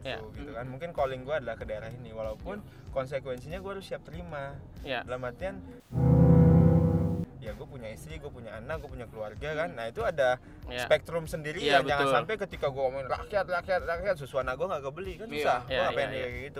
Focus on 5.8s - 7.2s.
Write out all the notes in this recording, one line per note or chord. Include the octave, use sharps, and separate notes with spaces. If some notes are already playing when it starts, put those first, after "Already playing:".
G1 D#2 C3 E3 F3